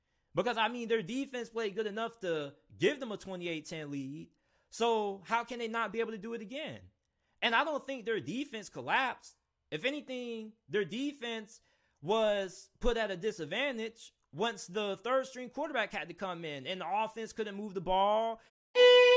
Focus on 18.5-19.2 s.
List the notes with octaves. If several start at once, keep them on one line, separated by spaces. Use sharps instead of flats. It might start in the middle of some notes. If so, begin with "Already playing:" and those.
B4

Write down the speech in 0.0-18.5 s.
Because, I mean, their defense played good enough to give them a 28 10 lead. So, how can they not be able to do it again? And I don't think their defense collapsed. If anything, their defense was put at a disadvantage once the third string quarterback had to come in and the offense couldn't move the ball.